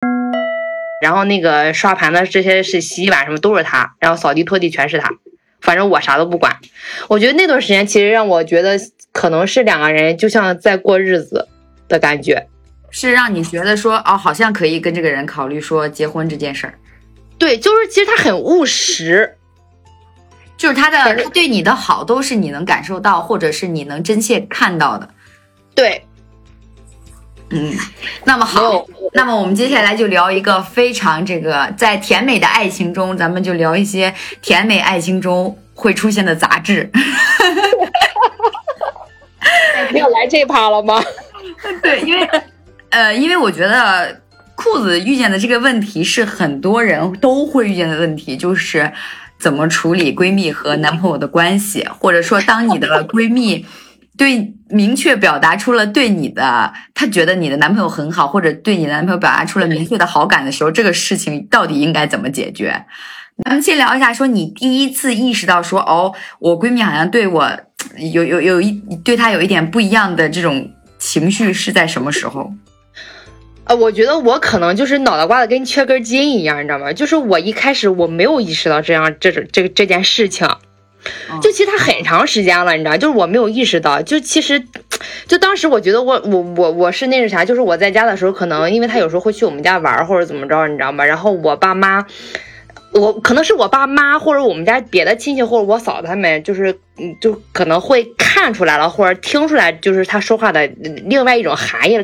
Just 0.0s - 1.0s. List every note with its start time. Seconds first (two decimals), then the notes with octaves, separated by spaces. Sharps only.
0.03 B3
0.33 E5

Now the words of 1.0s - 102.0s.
然后那个刷盘子这些是洗碗什么都是他，然后扫地拖地全是他，反正我啥都不管。我觉得那段时间其实让我觉得可能是两个人就像在过日子的感觉。是让你觉得说哦，好像可以跟这个人考虑说结婚这件事儿。对，就是其实他很务实，就是他的他对你的好都是你能感受到，或者是你能真切看到的。对，嗯，那么好，那么我们接下来就聊一个非常这个在甜美的爱情中，咱们就聊一些甜美爱情中会出现的杂质。你要来这趴了吗？对，因为。呃，因为我觉得裤子遇见的这个问题是很多人都会遇见的问题，就是怎么处理闺蜜和男朋友的关系，或者说当你的闺蜜对明确表达出了对你的，她觉得你的男朋友很好，或者对你的男朋友表达出了明确的好感的时候，这个事情到底应该怎么解决？咱们先聊一下，说你第一次意识到说，哦，我闺蜜好像对我有有有一对她有一点不一样的这种情绪是在什么时候？呃，我觉得我可能就是脑袋瓜子跟缺根筋一样，你知道吗？就是我一开始我没有意识到这样这种这这件事情。就其实他很长时间了，你知道，就是我没有意识到。就其实，就当时我觉得我我我我是那是啥，就是我在家的时候，可能因为他有时候会去我们家玩或者怎么着，你知道吗？然后我爸妈，我可能是我爸妈或者我们家别的亲戚或者我嫂子他们，就是嗯，就可能会看出来了或者听出来，就是他说话的另外一种含义了。